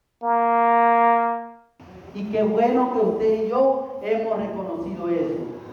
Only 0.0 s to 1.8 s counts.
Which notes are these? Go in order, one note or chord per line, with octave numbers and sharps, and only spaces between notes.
A#3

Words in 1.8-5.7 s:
Y qué bueno que usted y yo hemos reconocido eso.